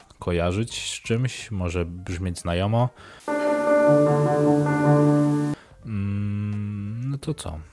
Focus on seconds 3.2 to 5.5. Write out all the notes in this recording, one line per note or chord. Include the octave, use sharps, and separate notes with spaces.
D4
D4
D4
D3
D3
D3
D3
D4
D3